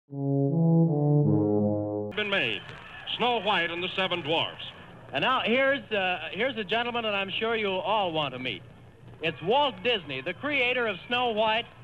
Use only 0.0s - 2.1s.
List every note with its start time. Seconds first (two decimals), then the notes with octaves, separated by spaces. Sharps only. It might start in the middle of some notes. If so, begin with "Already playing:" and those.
0.11 C#3
0.49 E3
0.85 D3
1.24 G#2
1.61 G#2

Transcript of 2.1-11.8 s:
been made Snow White and the Seven Dwarfs. And now here's uh, here's a gentleman that I'm sure you all want to meet. It's Walt Disney, the creator of Snow White